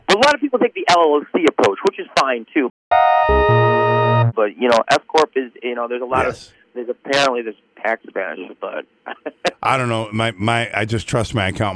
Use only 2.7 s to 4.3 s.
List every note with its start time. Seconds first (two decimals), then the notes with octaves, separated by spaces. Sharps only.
2.91 D#5 F5 F#5 A#5
3.29 C2 G#4
3.49 A#2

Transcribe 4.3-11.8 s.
But you know, S corp is you know, there's a lot Yes. of there's apparently there's tax advantages, but I don't know. My my I just trust my accountant.